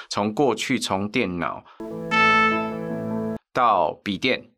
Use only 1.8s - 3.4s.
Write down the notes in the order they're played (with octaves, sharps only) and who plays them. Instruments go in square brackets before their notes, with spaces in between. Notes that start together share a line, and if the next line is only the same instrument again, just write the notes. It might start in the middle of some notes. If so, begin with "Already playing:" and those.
Already playing: [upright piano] A3 E4
E3
[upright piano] A2 [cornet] A4
[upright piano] A3
E4
E3
A2
A3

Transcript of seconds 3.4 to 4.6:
到笔电。